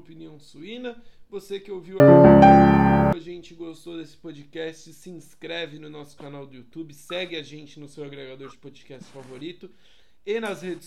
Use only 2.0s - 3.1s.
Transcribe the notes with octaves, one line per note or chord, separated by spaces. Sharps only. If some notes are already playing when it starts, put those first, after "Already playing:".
Already playing: C#3 D5
F3
C#2
G5